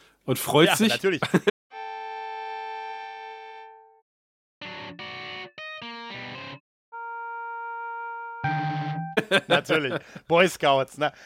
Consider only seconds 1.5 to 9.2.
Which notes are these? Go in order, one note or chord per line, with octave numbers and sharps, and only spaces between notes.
A4 G5
F#3 D4
F#4 D5
D#5
A#3
B2 G3
C#3 C5
A#4
D3 D#3 G5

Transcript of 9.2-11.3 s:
natürlich. Boy Scouts, ne?